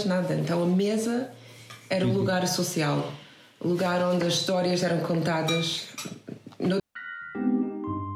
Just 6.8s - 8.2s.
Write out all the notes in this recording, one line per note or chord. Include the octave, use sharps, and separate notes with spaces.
F6 F#6 A#6 B6
G#3 B3 C4 D#4 G4
D#4 G4
G2 C6